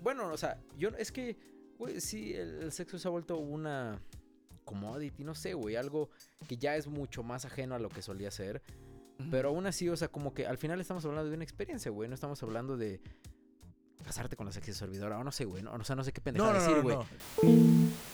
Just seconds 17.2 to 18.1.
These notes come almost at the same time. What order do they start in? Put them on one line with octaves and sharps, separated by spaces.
A4 E3 A#3